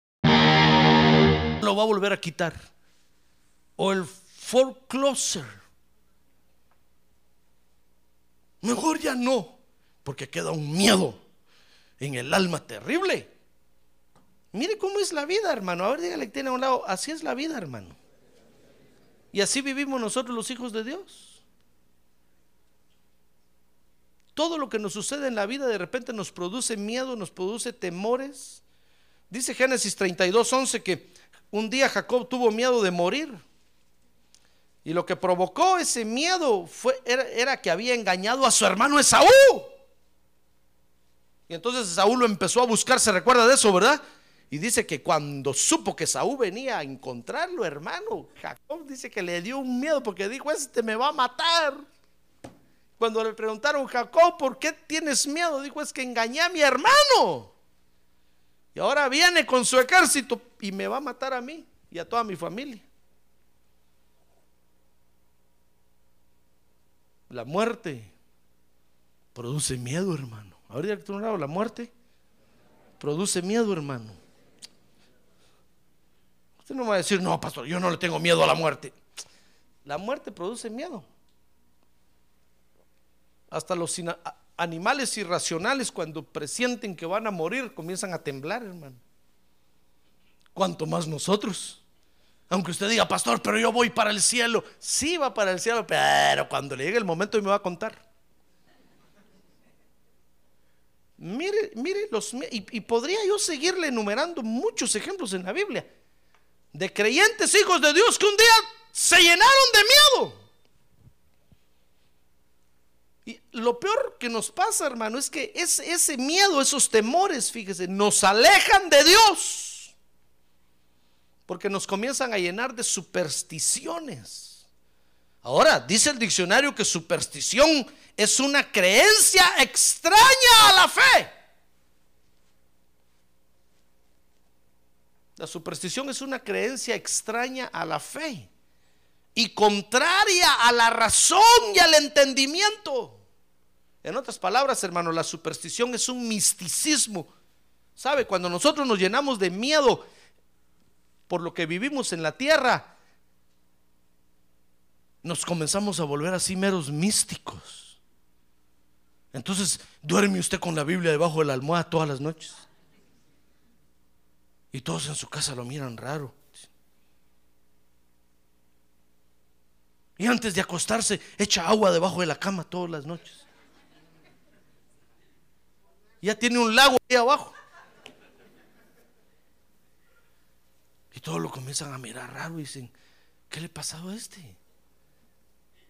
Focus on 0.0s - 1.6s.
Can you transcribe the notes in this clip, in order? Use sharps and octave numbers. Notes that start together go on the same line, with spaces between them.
D#2 A#4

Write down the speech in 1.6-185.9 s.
lo va a volver a quitar. O el forecloser. Mejor ya no, porque queda un miedo en el alma terrible. Mire cómo es la vida, hermano. A ver, dígale que tiene a un lado. Así es la vida, hermano. Y así vivimos nosotros los hijos de Dios. Todo lo que nos sucede en la vida de repente nos produce miedo, nos produce temores. Dice Génesis 32, 11 que un día Jacob tuvo miedo de morir. Y lo que provocó ese miedo fue, era, era que había engañado a su hermano Esaú. Y entonces Saúl lo empezó a buscar, se recuerda de eso, ¿verdad? Y dice que cuando supo que Saúl venía a encontrarlo, hermano, Jacob dice que le dio un miedo porque dijo, este me va a matar. Cuando le preguntaron, Jacob, ¿por qué tienes miedo? Dijo, es que engañé a mi hermano. Y ahora viene con su ejército y me va a matar a mí y a toda mi familia. La muerte produce miedo, hermano. Ahorita que lado, la muerte produce miedo, hermano. Usted no va a decir, no, pastor, yo no le tengo miedo a la muerte. La muerte produce miedo. Hasta los animales irracionales cuando presienten que van a morir comienzan a temblar, hermano. Cuanto más nosotros. Aunque usted diga, pastor, pero yo voy para el cielo. Sí va para el cielo, pero cuando le llegue el momento me va a contar. Mire, mire los y, podría yo seguirle enumerando muchos ejemplos en la Biblia de creyentes hijos de Dios que un día se llenaron de miedo. Y lo peor que nos pasa, hermano, es que ese, miedo, esos temores, fíjese, nos alejan de Dios. Porque nos comienzan a llenar de supersticiones. Ahora, dice el diccionario que superstición es una creencia extraña a la fe. La superstición es una creencia extraña a la fe y contraria a la razón y al entendimiento. En otras palabras, hermano, la superstición es un misticismo. ¿Sabe? Cuando nosotros nos llenamos de miedo por lo que vivimos en la tierra, nos comenzamos a volver así meros místicos. Entonces, duerme usted con la Biblia debajo de la almohada todas las noches. Y todos en su casa lo miran raro. Y antes de acostarse, echa agua debajo de la cama todas las noches. Ya tiene un lago ahí abajo. Y todos lo comienzan a mirar raro y dicen, ¿qué le ha pasado a este?